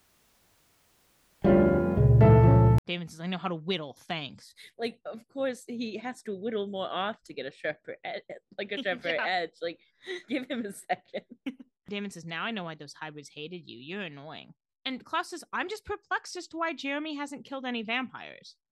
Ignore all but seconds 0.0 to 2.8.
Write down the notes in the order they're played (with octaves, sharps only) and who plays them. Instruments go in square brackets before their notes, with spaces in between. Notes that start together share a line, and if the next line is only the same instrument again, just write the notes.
[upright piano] F1 C#4 F4 [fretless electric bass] D2 G3
[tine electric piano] C#2 A#2 [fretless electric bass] G#3
[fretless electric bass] A1 G#2 E3 [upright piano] A4 E5
[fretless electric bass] F3 C#4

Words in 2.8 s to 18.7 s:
Damon says, I know how to whittle. Thanks. Like, of course, he has to whittle more off to get a sharper, ed- like a sharper Yeah. edge. Like, give him a second. Damon says, Now I know why those hybrids hated you. You're annoying. And Klaus says, I'm just perplexed as to why Jeremy hasn't killed any vampires.